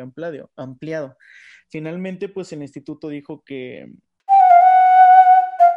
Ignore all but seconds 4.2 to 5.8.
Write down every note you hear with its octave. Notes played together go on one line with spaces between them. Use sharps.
G5
F#5
F5
F#5
F5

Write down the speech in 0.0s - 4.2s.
y ampliado. ampliado. Finalmente, pues el instituto dijo que